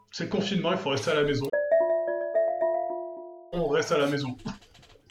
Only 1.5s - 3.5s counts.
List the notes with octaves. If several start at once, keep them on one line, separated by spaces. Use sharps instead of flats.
C5 D5
E5
F4
E5
F4 D5
D5
A4 E5
F5
F4 E5
F5
F4
F4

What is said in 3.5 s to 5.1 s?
On reste à la maison.